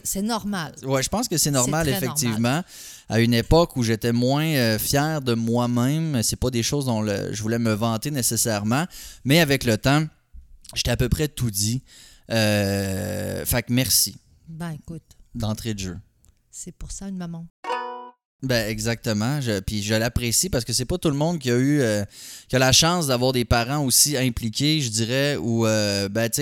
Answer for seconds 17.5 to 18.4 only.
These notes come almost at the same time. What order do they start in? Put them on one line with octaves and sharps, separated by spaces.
F#4 A#4 B4 B3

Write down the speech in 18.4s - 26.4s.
Ben exactement. Puis je l'apprécie parce que c'est pas tout le monde qui a eu euh, qui a la chance d'avoir des parents aussi impliqués, je dirais, ou euh, ben tu